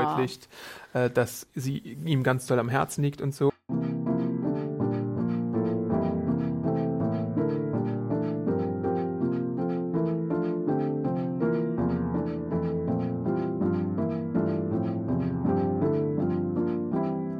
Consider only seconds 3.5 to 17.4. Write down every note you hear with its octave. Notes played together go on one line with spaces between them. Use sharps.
C3 E3 A#3
C3 F3 A#3 E4
D3 A3 D4 G4
A#2 G3 D4
A#2 F3 A#3
A2 F3 A#3 E4 A4
F2 E3 G3 A#3 E4
C3 E3 A#3
C3 E3 A3 C4
A2 E3 A#3 E4
D3 A3 E4 A#4
A#2 G3 D4
E3 A3 D4
G2 F3 C4 G4 A#4
F3 C4 G4 A#4
C3 F3 A#3 F4
F3 C4 F4 A4
E3 A3 E4 A#4
F3 A3 D4 F4
D3 A3 C4 G4
C3 F3 C4
E3 A#3 F4 A#4
E2 C3 F3 A#3 F4
E3 A3 D4
F2 E3 A3 E4 A4
A#2 F3 A3 C4
E3 G3 C4 F4
G2 F3 C4 F4
E3 A#3 E4 A#4
G2 E3 A3 D4 F4
A2 F3 C4
E2 C3 F3
G2 F3 C4 G4
D3 A3 E4 A4
G2 F3 C4 F4
F3 A#3 D4 F4
E3 G3 C4 E4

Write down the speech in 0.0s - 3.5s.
verdeutlicht, äh, dass sie ihm ganz doll am Herzen liegt und so.